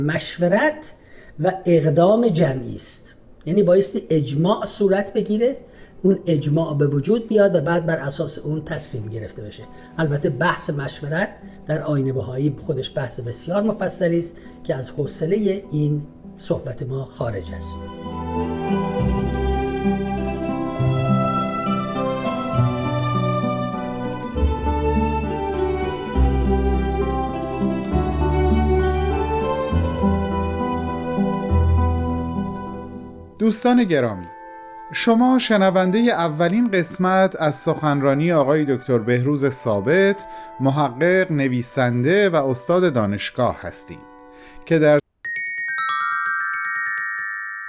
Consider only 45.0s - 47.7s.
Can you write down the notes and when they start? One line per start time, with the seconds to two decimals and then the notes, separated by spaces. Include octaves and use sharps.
45.25 A#6
45.36 C#7
45.47 C#7
45.58 A#6
45.68 G6
45.78 E6
45.89 D6
46.00 F6
46.12 G6
46.26 G6
46.40 A6
46.54 C#7
46.65 A#6
46.75 A#6
46.86 A6
46.98 A#6
47.18 A6